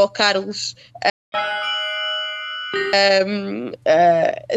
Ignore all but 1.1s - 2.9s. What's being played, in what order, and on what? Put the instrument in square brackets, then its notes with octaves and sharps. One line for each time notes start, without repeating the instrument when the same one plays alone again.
[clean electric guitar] D#5 G#5 [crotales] E6 F#6 C7
[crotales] D#6 D7 F#7
[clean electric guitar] G4 [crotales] D#6 A#6 C7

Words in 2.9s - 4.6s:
um, uh,